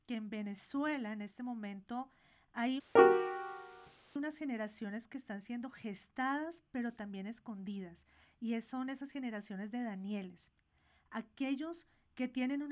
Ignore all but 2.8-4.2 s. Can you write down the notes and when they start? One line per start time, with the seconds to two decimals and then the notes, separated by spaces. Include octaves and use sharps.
2.95 F#4 G4 A#4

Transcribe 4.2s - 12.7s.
unas generaciones que están siendo gestadas, pero también escondidas. Y son esas generaciones de Danieles. Aquellos que tienen un